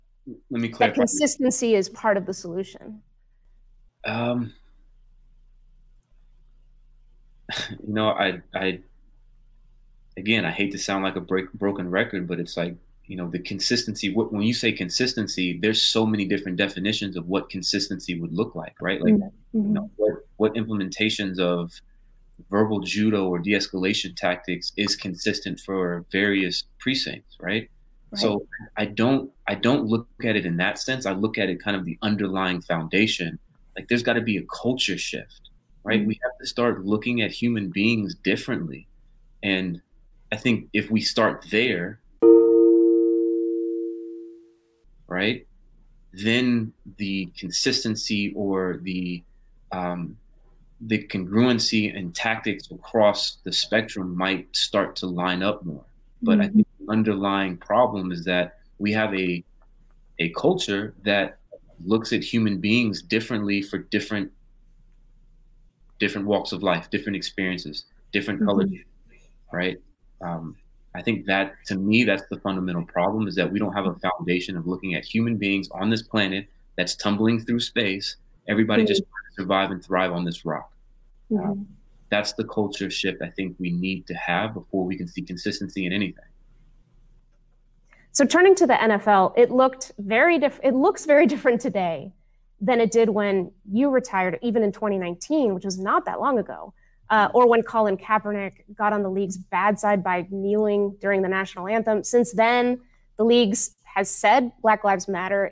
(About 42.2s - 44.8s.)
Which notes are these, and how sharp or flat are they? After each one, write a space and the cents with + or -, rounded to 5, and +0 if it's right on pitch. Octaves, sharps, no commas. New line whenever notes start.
E4 +40 A#4 -35